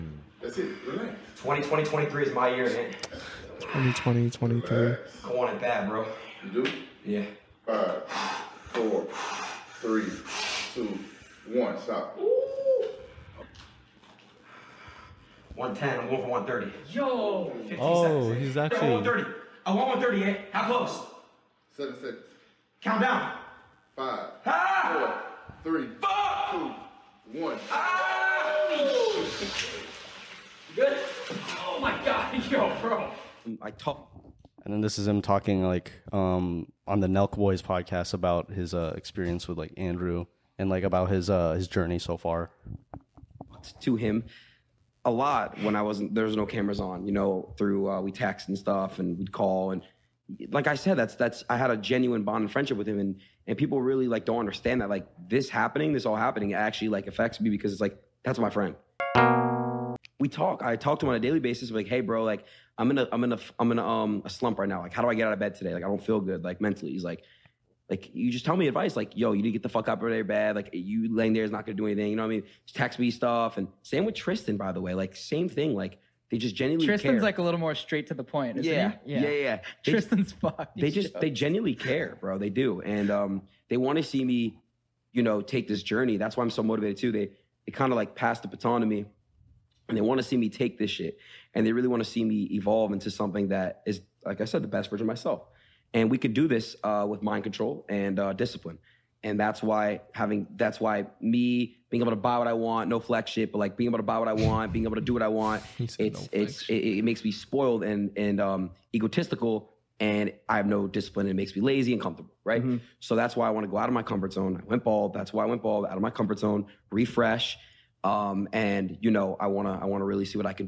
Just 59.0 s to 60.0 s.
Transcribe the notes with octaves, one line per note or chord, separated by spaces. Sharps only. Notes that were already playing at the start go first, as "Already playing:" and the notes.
Already playing: C#5 F5
B2 A#3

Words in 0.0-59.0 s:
That's it. Relax. 2020, 23 is my year, man. 2020, 23. Relax. I want it bad, bro. You do? Yeah. Five, four, three, two, one. Stop. 110, I'm going for 130. Yo! 15 Oh, seconds. he's Yeah, actually- 130. I want 130, eh? How close? Seven seconds. Count down. Five, Ah! four, three, two, one. Good? Oh my god, yo, bro. I talk. And then this is him talking like um on the Nelk Boys podcast about his uh experience with like Andrew and like about his uh his journey so far. to him a lot when I wasn't there's was no cameras on, you know, through uh, we text and stuff and we'd call and like I said, that's that's I had a genuine bond and friendship with him and and people really like don't understand that like this happening, this all happening it actually like affects me because it's like that's my friend.